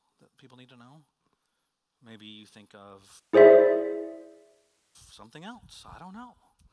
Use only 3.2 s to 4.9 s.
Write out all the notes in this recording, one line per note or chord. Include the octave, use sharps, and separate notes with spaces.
E4 G#4 C5 D5 E5